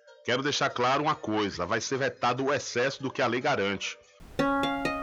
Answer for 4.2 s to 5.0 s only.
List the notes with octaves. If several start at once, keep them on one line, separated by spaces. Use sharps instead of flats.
C#4
F5
D#5